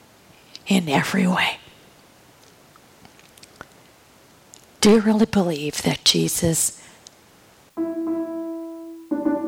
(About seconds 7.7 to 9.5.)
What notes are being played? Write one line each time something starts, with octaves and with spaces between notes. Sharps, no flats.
E4
E4
D4
D4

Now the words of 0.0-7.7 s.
in every way. Do you really believe that Jesus